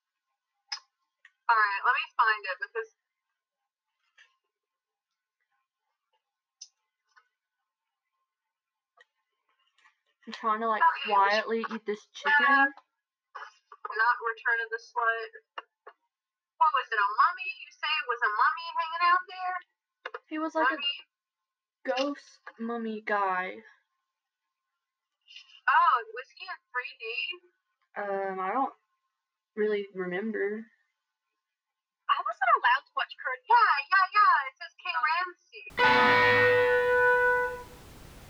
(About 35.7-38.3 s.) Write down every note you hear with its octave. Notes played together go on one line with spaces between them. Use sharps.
B4 A5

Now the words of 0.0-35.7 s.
Alright, let me find it because I'm trying to like Okay. quietly eat this chicken. not Return of the Slut. What was it? A mummy? You say it was a mummy hanging out there? He was like mummy? a ghost mummy guy. Oh, was he in 3D? Um, I don't really remember. I wasn't allowed to watch Courage. Yeah, yeah, yeah. It says King Ramsey.